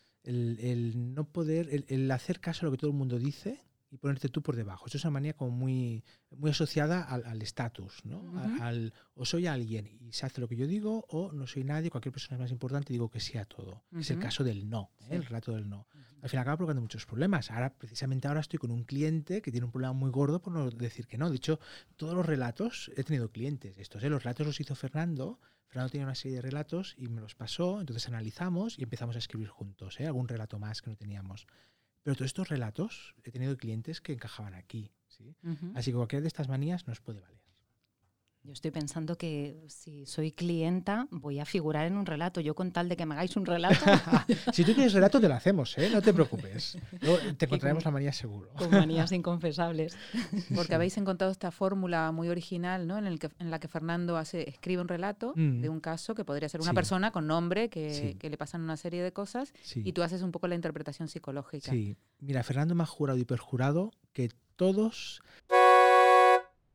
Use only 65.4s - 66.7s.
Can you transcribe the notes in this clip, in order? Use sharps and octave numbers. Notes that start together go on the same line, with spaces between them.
F#4 B4 C#5